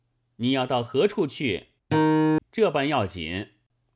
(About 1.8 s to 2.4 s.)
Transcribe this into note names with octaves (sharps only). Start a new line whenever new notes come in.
D#3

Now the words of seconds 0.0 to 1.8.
你要到何处去？